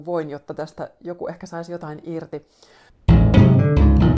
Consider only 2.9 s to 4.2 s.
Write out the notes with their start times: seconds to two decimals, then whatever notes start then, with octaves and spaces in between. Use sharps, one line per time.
3.08 A1 E2 G#2
3.37 G#2 C3 F#3 G#3
3.59 D3
3.76 C#2 G#2
4.00 B1 E2 A#2